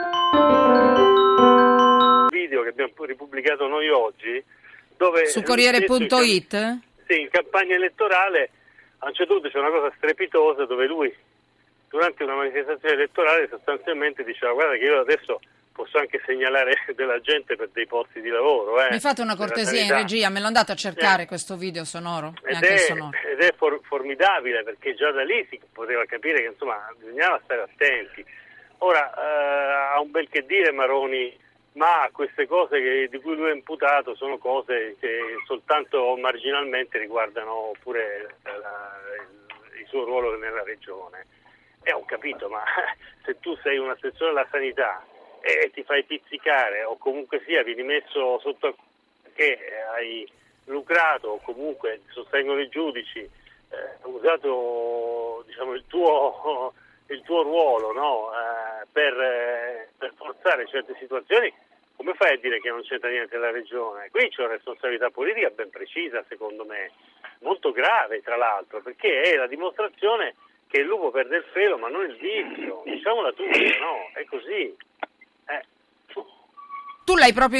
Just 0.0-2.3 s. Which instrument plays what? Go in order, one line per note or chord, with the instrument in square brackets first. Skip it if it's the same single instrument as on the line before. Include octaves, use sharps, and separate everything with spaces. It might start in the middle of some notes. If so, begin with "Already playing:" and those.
Already playing: [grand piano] F4 [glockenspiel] G6
[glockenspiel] C6
[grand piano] D4 [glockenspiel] E6
[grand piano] C4 [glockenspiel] C6
[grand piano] B3
[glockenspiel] G6
[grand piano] C4
[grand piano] G4 [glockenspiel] C6
[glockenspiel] E6
[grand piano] B3 [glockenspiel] C6
[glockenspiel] G6
C6
E6